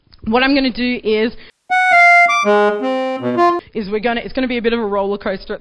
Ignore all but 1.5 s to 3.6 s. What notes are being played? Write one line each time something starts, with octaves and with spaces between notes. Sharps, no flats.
F#5
F5
D6
G#3
C4
B2
F4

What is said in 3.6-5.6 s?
is we're going to, it's going to be a bit of a roller coaster at